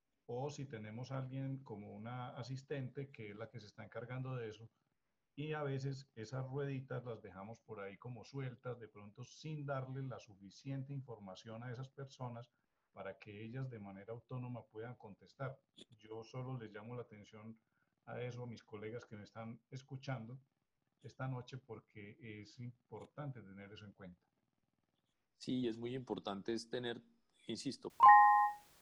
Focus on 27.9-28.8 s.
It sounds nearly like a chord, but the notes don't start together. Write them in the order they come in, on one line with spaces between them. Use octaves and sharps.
A#5 C6 G#5 A#6